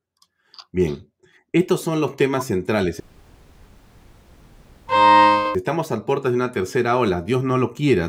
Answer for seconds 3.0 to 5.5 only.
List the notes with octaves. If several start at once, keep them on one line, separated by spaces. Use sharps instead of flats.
G#2 D#4 C5 A#5